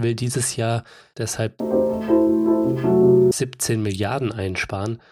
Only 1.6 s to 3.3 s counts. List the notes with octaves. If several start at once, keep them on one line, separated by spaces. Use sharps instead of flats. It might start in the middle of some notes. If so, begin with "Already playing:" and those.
Already playing: A3 C4 D#4 G4
C4 D#4 G4 C5
A3
E4 A4 C5
A3
E4 A4 C5
C3
F#3 A3
C3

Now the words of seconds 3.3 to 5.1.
17 Milliarden einsparen.